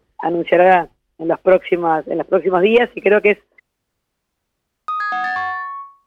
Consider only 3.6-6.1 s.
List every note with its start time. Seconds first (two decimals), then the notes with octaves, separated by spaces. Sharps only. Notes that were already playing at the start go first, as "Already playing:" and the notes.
4.88 D#6
5.00 G#6
5.12 F#5
5.24 A6
5.36 C#6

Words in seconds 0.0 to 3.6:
anunciará en los próximos, en los próximos días y creo que es